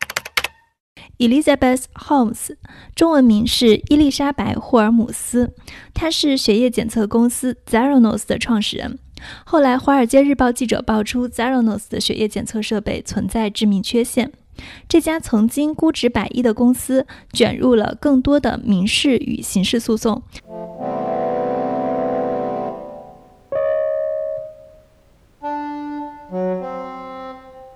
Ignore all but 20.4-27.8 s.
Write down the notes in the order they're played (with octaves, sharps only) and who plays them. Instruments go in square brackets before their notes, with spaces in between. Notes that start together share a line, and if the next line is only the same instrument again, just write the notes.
[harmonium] F3 A3
C3 E3 G3 A3 B3 C4
[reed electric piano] C#5 D#5
[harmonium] D4
F#3
C4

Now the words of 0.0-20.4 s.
Elizabeth Holmes，中文名是伊丽莎白·霍尔姆斯，她是血液检测公司 Zeranos 的创始人。后来，《华尔街日报》记者爆出 Zeranos 的血液检测设备存在致命缺陷。这家曾经估值百亿的公司卷入了更多的民事与刑事诉讼，